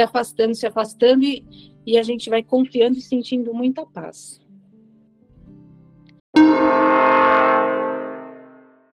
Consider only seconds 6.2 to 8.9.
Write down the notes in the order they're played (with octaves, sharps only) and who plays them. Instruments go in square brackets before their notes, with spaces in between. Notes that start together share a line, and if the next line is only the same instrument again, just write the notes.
[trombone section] C3 D#3 A3 [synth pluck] D#4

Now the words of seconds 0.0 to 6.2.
afastando, se afastando, e, e a gente vai confiando e sentindo muita paz.